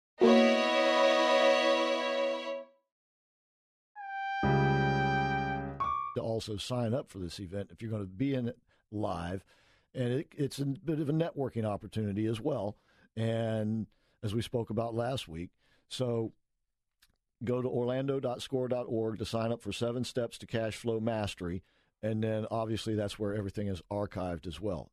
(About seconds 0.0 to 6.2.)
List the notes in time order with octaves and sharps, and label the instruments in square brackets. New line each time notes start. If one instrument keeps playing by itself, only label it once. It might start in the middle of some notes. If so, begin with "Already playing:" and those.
[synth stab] A#3 F#4 [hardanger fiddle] B3 D#5 [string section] E4 C#5
[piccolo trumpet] G5
[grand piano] C#2 C#3 G3
C#6 D6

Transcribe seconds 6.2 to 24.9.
to also sign up for this event if you're going to be in it live. And it, it's a bit of a networking opportunity as well. And as we spoke about last week. So go to orlando.score.org to sign up for seven steps to cash flow mastery and then obviously that's where everything is archived as well.